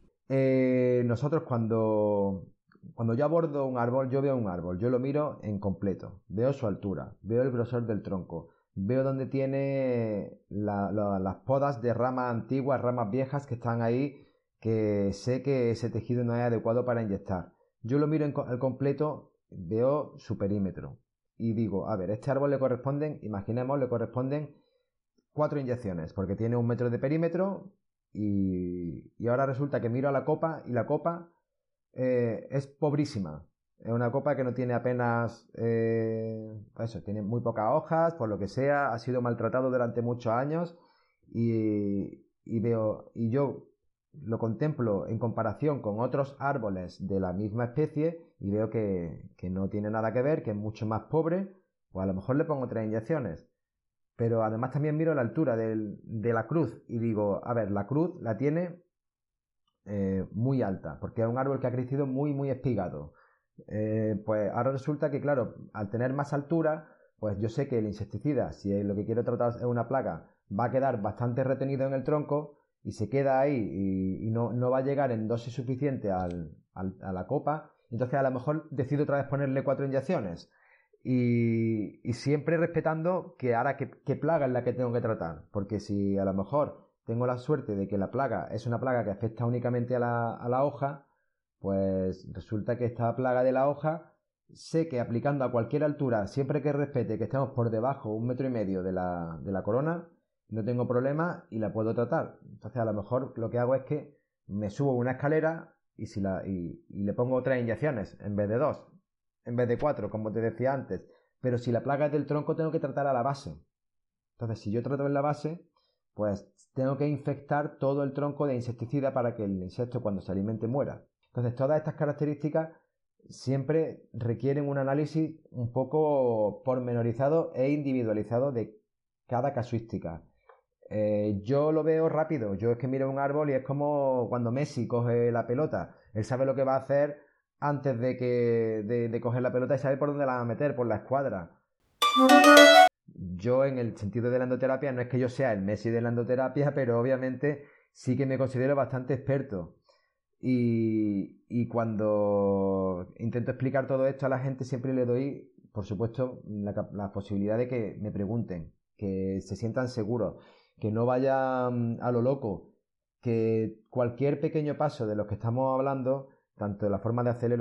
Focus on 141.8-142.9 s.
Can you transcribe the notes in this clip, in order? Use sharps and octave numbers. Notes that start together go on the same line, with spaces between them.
D6
C4
D4 F#4
D4 D#5
E5
F#5